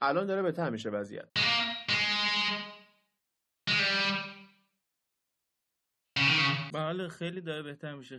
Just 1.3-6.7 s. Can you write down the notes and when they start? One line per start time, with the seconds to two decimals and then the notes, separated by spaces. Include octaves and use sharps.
1.36 G#3
1.42 A#3
1.89 G#3
3.68 G#3
3.79 G3
6.17 C#3
6.27 D#3
6.37 C#3